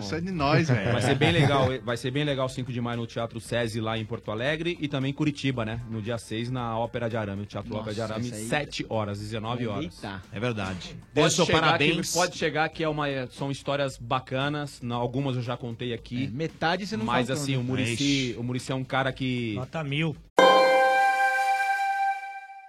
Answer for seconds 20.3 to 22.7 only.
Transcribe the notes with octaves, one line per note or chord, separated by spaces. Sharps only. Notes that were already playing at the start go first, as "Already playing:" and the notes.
C5 G5